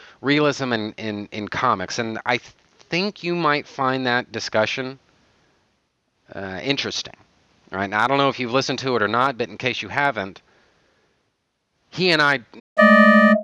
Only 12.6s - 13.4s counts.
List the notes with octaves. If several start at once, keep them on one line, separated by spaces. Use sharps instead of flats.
G#3 A3 D5 D#5